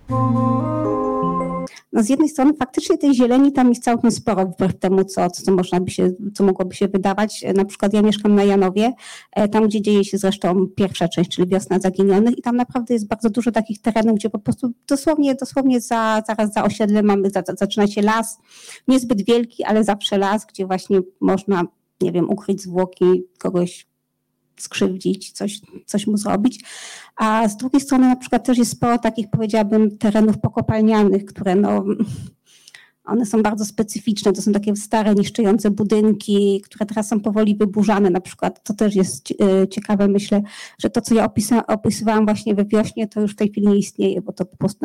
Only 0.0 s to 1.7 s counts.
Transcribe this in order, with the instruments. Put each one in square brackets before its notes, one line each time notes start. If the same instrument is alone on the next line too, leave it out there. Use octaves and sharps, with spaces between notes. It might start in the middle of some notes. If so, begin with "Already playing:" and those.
[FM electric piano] A#2 [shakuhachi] C4
[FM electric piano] A#3
[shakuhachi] C4
[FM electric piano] A#3
[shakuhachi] D#4
[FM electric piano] C5
[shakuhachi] C4 [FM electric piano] G#4
[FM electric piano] G#4
F3
C5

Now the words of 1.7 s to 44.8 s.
no z jednej strony faktycznie tej zieleni tam jest całkiem sporo, wbrew temu, co, co, można by się, co mogłoby się wydawać. Na przykład ja mieszkam na Janowie, e, tam gdzie dzieje się zresztą pierwsza część, czyli Wiosna Zaginionych i tam naprawdę jest bardzo dużo takich terenów, gdzie po prostu dosłownie, dosłownie za, zaraz za osiedlem mamy, za, zaczyna się las, niezbyt wielki, ale zawsze las, gdzie właśnie można, nie wiem, ukryć zwłoki kogoś skrzywdzić, coś, coś mu zrobić. A z drugiej strony na przykład też jest sporo takich, powiedziałabym, terenów pokopalnianych, które no, one są bardzo specyficzne, to są takie stare, niszczące budynki, które teraz są powoli wyburzane na przykład. To też jest e, ciekawe, myślę, że to, co ja opisywałam właśnie we wiośnie, to już w tej chwili nie istnieje, bo to po prostu